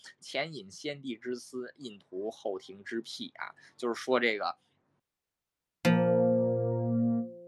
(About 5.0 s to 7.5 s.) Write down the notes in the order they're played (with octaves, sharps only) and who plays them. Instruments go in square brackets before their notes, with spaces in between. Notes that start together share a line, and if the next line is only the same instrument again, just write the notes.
[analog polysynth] A#2 A#3 [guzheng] F3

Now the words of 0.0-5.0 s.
前引先帝之私，印图后庭之癖啊，就是说这个。